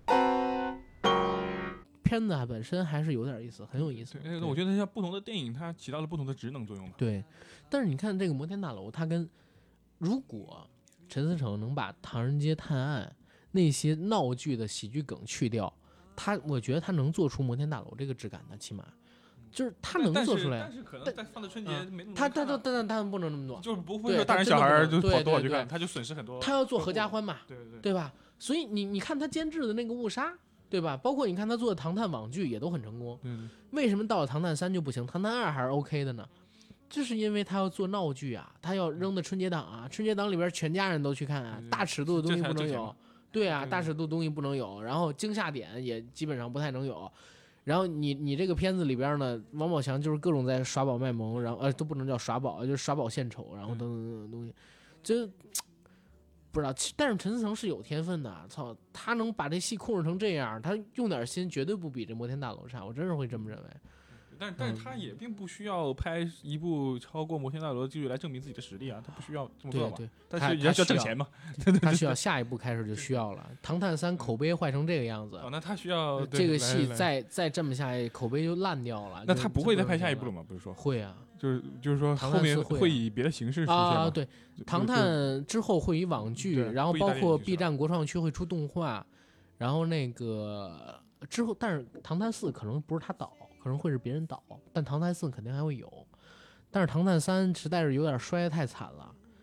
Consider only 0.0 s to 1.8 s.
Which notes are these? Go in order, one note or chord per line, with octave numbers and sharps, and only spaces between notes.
C4 F#4 B4 A5 A#5
C#2 F#3 A#4 G5 C#6 G7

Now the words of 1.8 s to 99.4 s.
片子啊本身还是有点意思，很有意思。对，我觉得像不同的电影，它起到了不同的职能作用嘛。对，但是你看这个摩天大楼，它跟如果陈思诚能把《唐人街探案》那些闹剧的喜剧梗去掉，他我觉得他能做出摩天大楼这个质感的，起码就是他能做出来但。是可能在放在春节嗯没那么他他他多人看啊他他们不能那么做，就是不会对说大人小孩儿就跑多少去看，他就损失很多。他要做合家欢嘛，对对对，对吧？所以你你看他监制的那个误杀，对吧？包括你看他做的唐探网剧也都很成功。对对为什么到了唐探三就不行？唐探二还是 OK 的呢？就是因为他要做闹剧啊，他要扔的春节档啊，春节档里边全家人都去看啊大尺度的东西不能有对啊，大尺度东西不能有，然后惊吓点也基本上不太能有。然后你你这个片子里边呢，王宝强就是各种在耍宝卖萌，然后呃都不能叫耍宝，就是耍宝献丑，然后等等等等东西，就不知道。但是陈思诚是有天分的，操，他能把这戏控制成这样，他用点心绝对不比这摩天大楼差，我真是会这么认为。但但是他也并不需要拍一部超过《摩天大楼》的记录来证明自己的实力啊，他不需要这么做嘛。对对，但他是也要需要挣钱嘛。他需要下一步开始就需要了。《唐探三》口碑坏成这个样子，哦，那他需要这个戏再再这么下去，口碑就烂掉了。那他不会再拍下一部了吗？不是说，会啊就是就是说后面会以别的形式出现啊！对，《唐探》之后会以网剧，然后包括 B 站国创区会出动画，然后那个之后，但是《唐探四》可能不是他导，可能会是别人倒，但《唐探四》肯定还会有。但是《唐探三》实在是有点摔得太惨了，